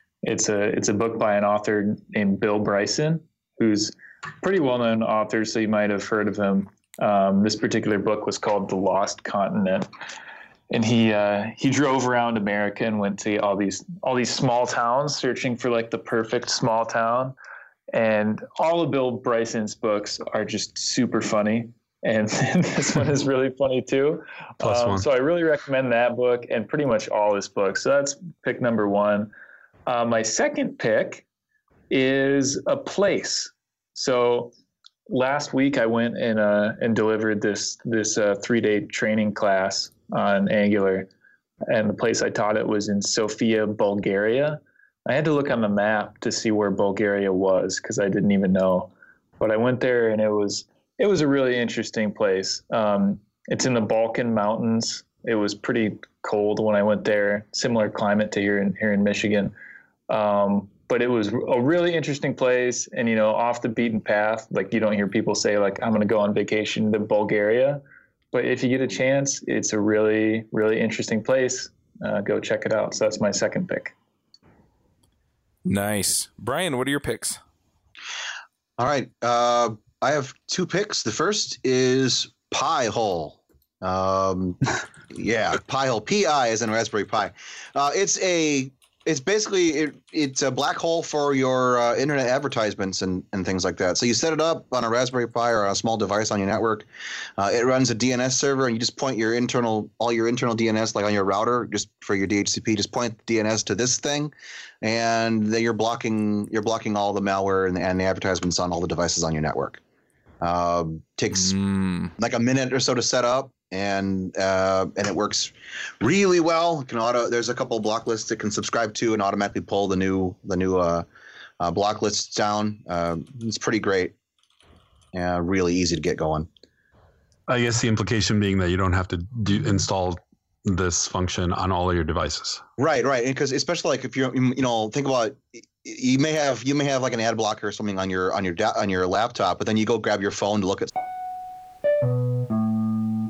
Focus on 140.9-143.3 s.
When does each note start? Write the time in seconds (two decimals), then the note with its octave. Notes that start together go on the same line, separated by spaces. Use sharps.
140.96 F#5
141.84 D5
142.02 B2
142.50 A2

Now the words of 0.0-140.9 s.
It's a it's a book by an author named Bill Bryson, who's a pretty well known author, so you might have heard of him. Um, this particular book was called The Lost Continent, and he uh, he drove around America and went to all these all these small towns, searching for like the perfect small town and all of Bill Bryson's books are just super funny. And this one is really funny too. Um, so I really recommend that book and pretty much all his books. So that's pick number one. Uh, my second pick is a place. So last week I went and uh, and delivered this this uh, three day training class on Angular, and the place I taught it was in Sofia, Bulgaria. I had to look on the map to see where Bulgaria was because I didn't even know. But I went there and it was it was a really interesting place. Um, it's in the Balkan Mountains, It was pretty cold when I went there. Similar climate to here in here in Michigan. Um, but it was a really interesting place and you know off the beaten path like you don't hear people say like i'm going to go on vacation to bulgaria but if you get a chance it's a really really interesting place uh, go check it out so that's my second pick Nice. Brian, what are your picks? All right. Uh, I have two picks. The first is Pi Hole. Um, yeah, Pi Hole. P I is in Raspberry Pi. Uh, it's a it's basically it, it's a black hole for your uh, internet advertisements and, and things like that. So you set it up on a Raspberry Pi or a small device on your network. Uh, it runs a DNS server, and you just point your internal all your internal DNS like on your router, just for your DHCP. Just point DNS to this thing, and then you're blocking you're blocking all the malware and, and the advertisements on all the devices on your network. Uh, takes Mm, like a minute or so to set up and uh, and it works really well. It can auto. There's a couple block lists it can subscribe to and automatically pull the new the new uh, uh, block lists down. Um it's pretty great. Yeah, really easy to get going. I guess the implication being that you don't have to do, install this function on all of your devices. Right, right. Because especially like if you're you know think about you may have you may have like an ad blocker or something on your on your da- on your laptop, but then you go grab your phone to look at